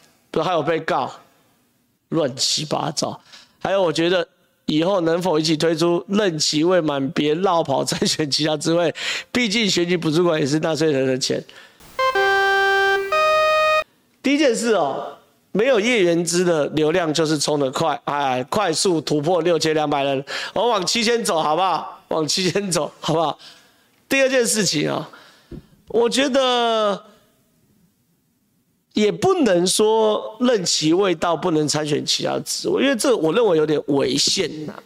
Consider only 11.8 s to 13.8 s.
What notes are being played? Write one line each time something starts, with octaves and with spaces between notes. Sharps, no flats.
C5
G4
D#5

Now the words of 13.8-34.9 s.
第一件事哦，没有叶元之的流量就是冲得快，哎，快速突破六千两百人，我往七千走好不好？往七千走好不好？第二件事情啊，我觉得。也不能说任其未到不能参选其他职位，因为这我认为有点违宪呐。